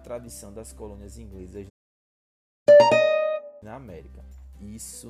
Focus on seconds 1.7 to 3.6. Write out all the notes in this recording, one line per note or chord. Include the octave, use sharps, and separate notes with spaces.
D5
A#5
D#5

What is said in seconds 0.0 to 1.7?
tradição das colônias inglesas